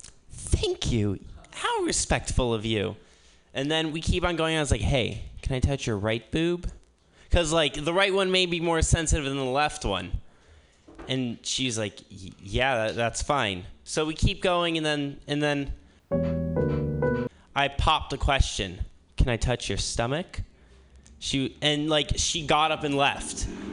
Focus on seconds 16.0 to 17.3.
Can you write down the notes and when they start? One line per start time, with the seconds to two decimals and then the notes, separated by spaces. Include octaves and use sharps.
16.11 E1 E2 B2 G3 C#5
16.56 D2 D3 A#3 B4
17.02 B2 A#3 B4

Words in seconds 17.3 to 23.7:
I popped a question: "Can I touch your stomach?" She and like she got up and left.